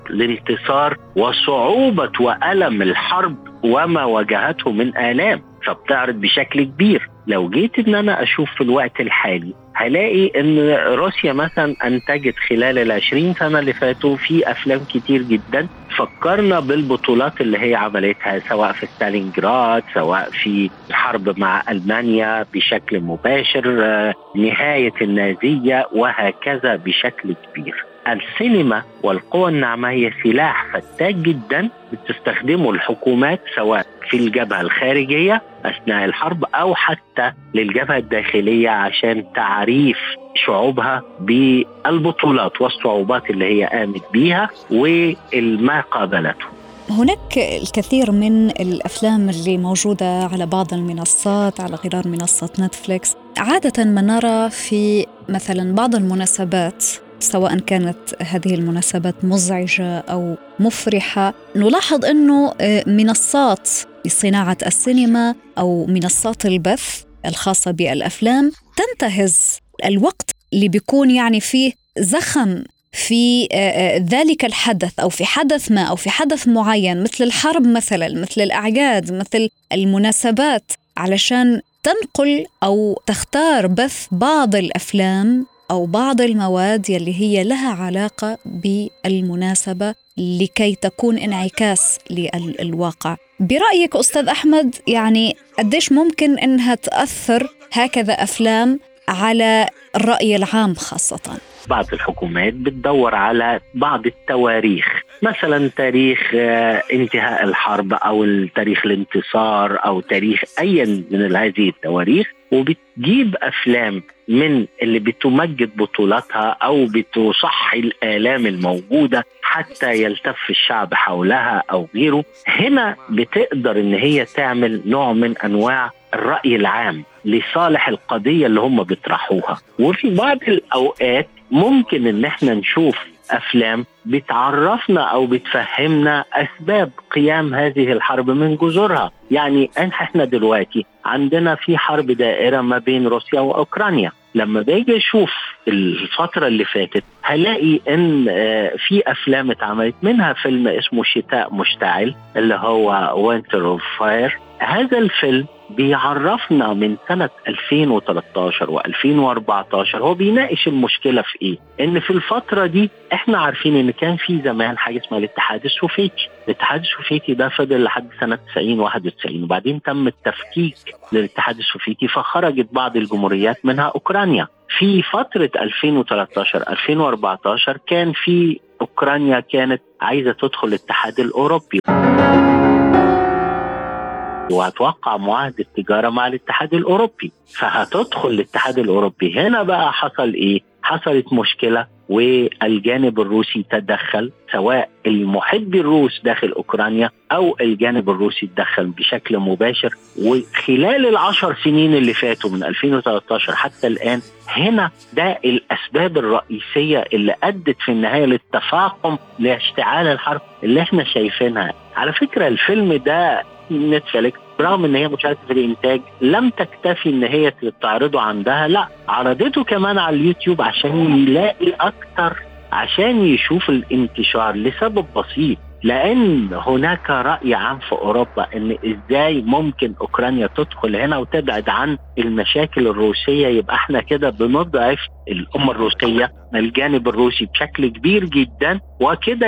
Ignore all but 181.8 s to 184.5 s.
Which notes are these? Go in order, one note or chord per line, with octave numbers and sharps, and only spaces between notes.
F#2 C#3
F#1 B3
F#2 C#3 C#4
C#2 F4
C#3
C#2
C#3
A#1 F#4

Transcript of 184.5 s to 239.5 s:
وهتوقع معاهدة تجاره مع الاتحاد الأوروبي. فهتدخل الاتحاد الأوروبي. هنا بقى حصل إيه؟ حصلت مشكلة والجانب الروسي تدخل سواء المحب الروس داخل أوكرانيا أو الجانب الروسي تدخل بشكل مباشر. وخلال العشر سنين اللي فاتوا من 2013 حتى الآن هنا ده الأسباب الرئيسية اللي أدت في النهاية للتفاقم لاشتعال الحرب اللي إحنا شايفينها. على فكرة الفيلم ده نتفليكس رغم إن هي مشاركة في الإنتاج لم تكتفي إن هي تعرضه عندها لا عرضته كمان على اليوتيوب عشان يلاقي أكتر عشان يشوف الانتشار لسبب بسيط. لأن هناك رأي عام في أوروبا إن إزاي ممكن أوكرانيا تدخل هنا وتبعد عن المشاكل الروسية. يبقى إحنا كده بنضعف الامه الروسية الجانب الروسي بشكل كبير جدا وكده